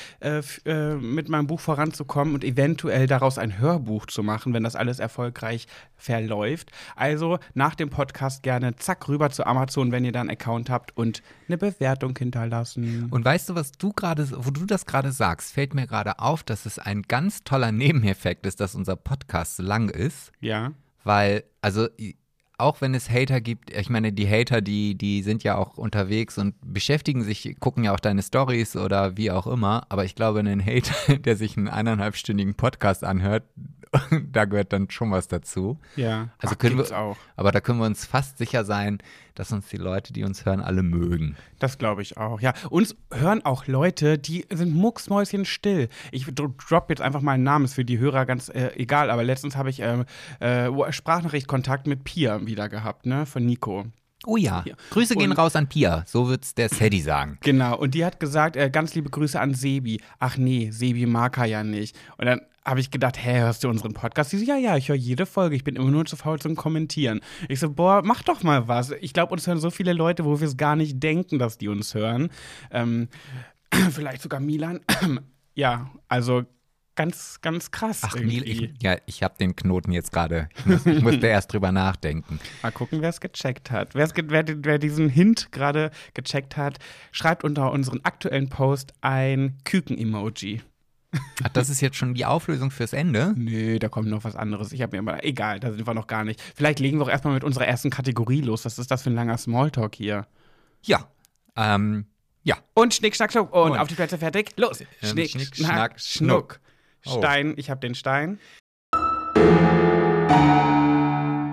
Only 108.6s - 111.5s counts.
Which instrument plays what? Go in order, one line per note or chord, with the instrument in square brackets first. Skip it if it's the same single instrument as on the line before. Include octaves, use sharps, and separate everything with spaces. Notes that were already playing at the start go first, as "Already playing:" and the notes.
[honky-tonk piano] E6
E2 E3 F3 G#3 A3
D2 F#5 G#5 A#5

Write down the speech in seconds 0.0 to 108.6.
äh, äh, mit meinem Buch voranzukommen und eventuell daraus ein Hörbuch zu machen, wenn das alles erfolgreich verläuft. Also nach dem Podcast gerne zack rüber zu Amazon, wenn ihr da einen Account habt und eine Bewertung hinterlassen. Und weißt du, was du gerade, wo du das gerade sagst, fällt mir gerade auf, dass es ein ganz toller Nebeneffekt ist, dass unser Podcast so lang ist, Ja. weil, also, auch wenn es Hater gibt, ich meine, die Hater, die, die sind ja auch unterwegs und beschäftigen sich, gucken ja auch deine Stories oder wie auch immer, aber ich glaube, ein Hater, der sich einen eineinhalbstündigen Podcast anhört, da gehört dann schon was dazu. Ja. Also Ach, können gibt's wir, auch. aber da können wir uns fast sicher sein, dass uns die Leute, die uns hören, alle mögen. Das glaube ich auch, ja. Uns hören auch Leute, die sind mucksmäuschen still. Ich dro- drop jetzt einfach mal einen Namen, ist für die Hörer ganz äh, egal, aber letztens habe ich ähm, äh, Sprachnachrichtkontakt mit Pia wieder gehabt, ne, von Nico. Oh ja. Ja. Grüße gehen Und- raus an Pia. So wird's der Sadie sagen. Genau, und die hat gesagt, äh, ganz liebe Grüße an Sebi. Ach nee, Sebi mag er ja nicht. Und dann habe ich gedacht, hä, hörst du unseren Podcast? Sie so, ja, ja, ich höre jede Folge, ich bin immer nur zu faul zum Kommentieren. Ich so, boah, mach doch mal was. Ich glaube, uns hören so viele Leute, wo wir es gar nicht denken, dass die uns hören. Ähm, vielleicht sogar Milan. ja, also ganz, ganz krass. Ach, irgendwie. Neil, ich, ja, ich habe den Knoten jetzt gerade. Ich, muss- ich musste erst drüber nachdenken. Mal gucken, wer es gecheckt hat. Wer's ge wer, wer diesen Hint gerade gecheckt hat, schreibt unter unseren aktuellen Post ein Küken-Emoji. Ach, das ist jetzt schon die Auflösung fürs Ende? Nö, da kommt noch was anderes. Ich habe mir immer, egal, da sind wir noch gar nicht. Vielleicht legen wir auch erstmal mit unserer ersten Kategorie los. Was ist das für ein langer Smalltalk hier? Ja. Ähm, ja. Und Schnick, Schnack, Schnuck. Und, Und. auf die Plätze fertig. Los. Ähm, Schnick, Schnick, Schnack, Schnack, Schnuck. Oh. Stein, ich habe den Stein.